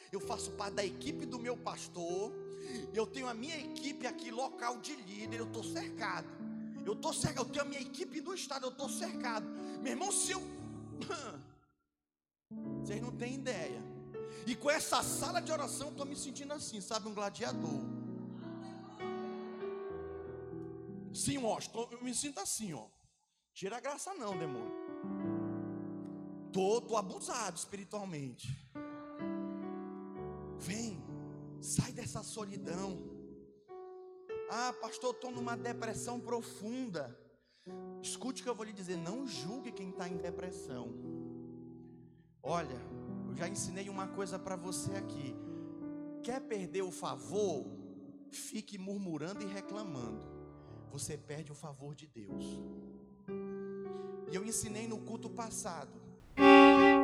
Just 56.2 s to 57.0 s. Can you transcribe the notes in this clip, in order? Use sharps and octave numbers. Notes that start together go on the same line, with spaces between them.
C#4 G4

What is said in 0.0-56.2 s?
Eu faço parte da equipe do meu pastor. Eu tenho a minha equipe aqui local de líder. Eu estou cercado. Eu estou cercado. Eu tenho a minha equipe do estado. Eu estou cercado. Meu irmão, se eu. Vocês não têm ideia. E com essa sala de oração, estou me sentindo assim, sabe? Um gladiador. Sim, ó, eu me sinto assim, ó. Tira a graça não, demônio. Tô, tô abusado espiritualmente. Vem, sai dessa solidão. Ah, pastor, estou numa depressão profunda. Escute o que eu vou lhe dizer: não julgue quem está em depressão. Olha, eu já ensinei uma coisa para você aqui. Quer perder o favor? Fique murmurando e reclamando você perde o favor de Deus. E eu ensinei no culto passado: